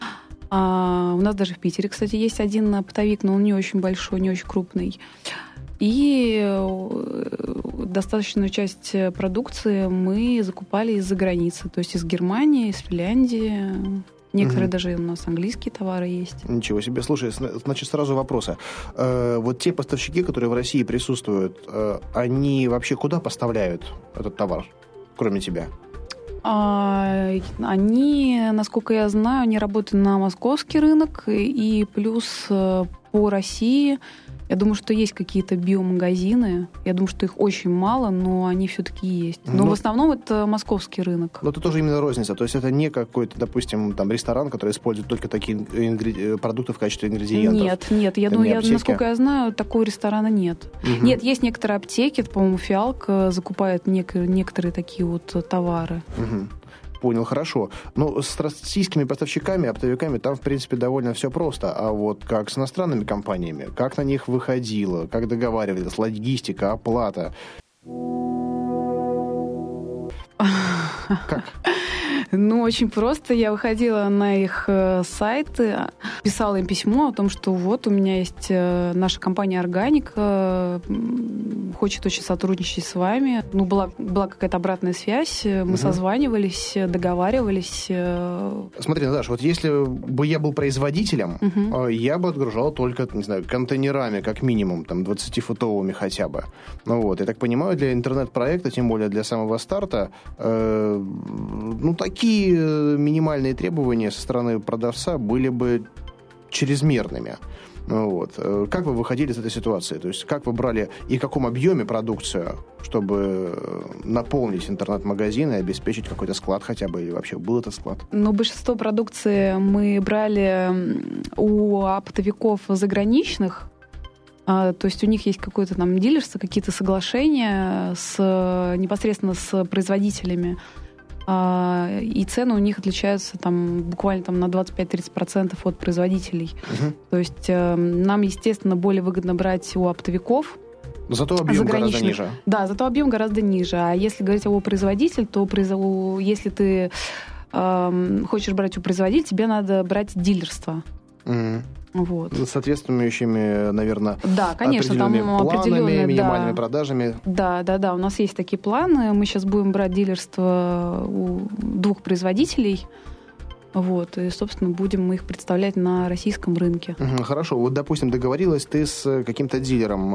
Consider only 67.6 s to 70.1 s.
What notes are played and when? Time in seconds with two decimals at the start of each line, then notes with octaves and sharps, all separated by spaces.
67.84 E2 B2 B3